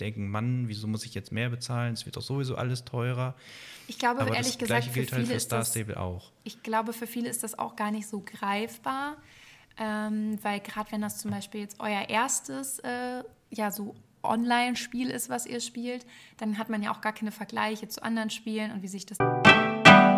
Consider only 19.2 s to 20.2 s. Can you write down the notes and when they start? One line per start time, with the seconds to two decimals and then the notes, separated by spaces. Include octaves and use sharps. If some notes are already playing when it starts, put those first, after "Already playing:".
Already playing: B2 D3 B3 G4
19.45 A3 G4 E5
19.85 G3 B3 G4 E5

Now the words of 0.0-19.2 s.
denken, Mann, wieso muss ich jetzt mehr bezahlen? Es wird doch sowieso alles teurer. Ich glaube, Aber ehrlich das gesagt, gleiche für gilt halt viele für ist Star das, Stable auch. ich glaube, für viele ist das auch gar nicht so greifbar, ähm, weil gerade wenn das zum Beispiel jetzt euer erstes, äh, ja, so Online-Spiel ist, was ihr spielt, dann hat man ja auch gar keine Vergleiche zu anderen Spielen und wie sich das